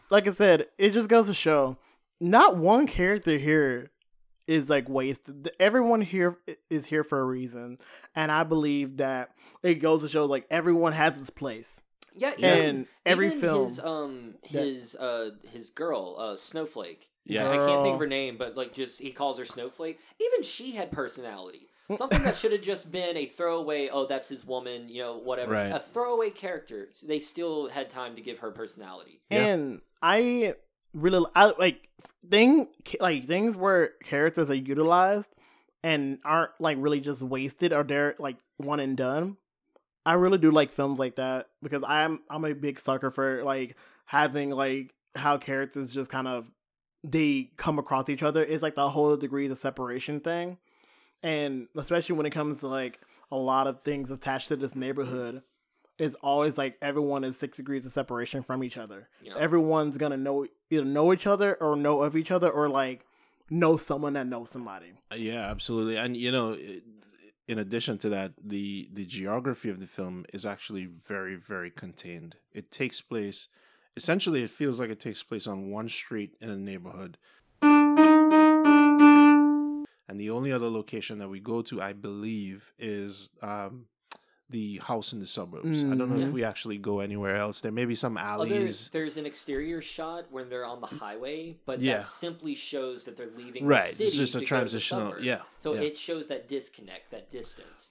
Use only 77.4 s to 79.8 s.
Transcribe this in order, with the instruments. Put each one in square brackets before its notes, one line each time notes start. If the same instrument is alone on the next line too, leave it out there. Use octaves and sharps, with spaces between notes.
[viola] D4
D#4
D#4
D4
D4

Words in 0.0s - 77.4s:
like I said, it just goes to show not one character here is like wasted. Everyone here is here for a reason, and I believe that it goes to show like everyone has its place. Yeah, And even- every even film his um that- his uh his girl uh Snowflake. Yeah. I can't think of her name, but like just he calls her Snowflake. Even she had personality. Something that should have just been a throwaway. Oh, that's his woman. You know, whatever. Right. A throwaway character. They still had time to give her personality. Yeah. And I really I like thing like things where characters are utilized and aren't like really just wasted or they're like one and done. I really do like films like that because I'm I'm a big sucker for like having like how characters just kind of they come across each other. It's like the whole degrees of separation thing. And especially when it comes to like a lot of things attached to this neighborhood, it's always like everyone is six degrees of separation from each other. Know? Everyone's gonna know either know each other or know of each other or like know someone that knows somebody. Uh, yeah, absolutely. And you know, in addition to that, the the geography of the film is actually very very contained. It takes place essentially it feels like it takes place on one street in a neighborhood.